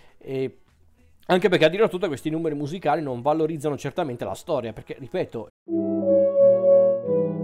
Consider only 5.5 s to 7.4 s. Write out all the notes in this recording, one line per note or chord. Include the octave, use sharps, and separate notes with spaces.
G#2 G3 E4
C#5
A#2 G3
G#2 E3 G3 B4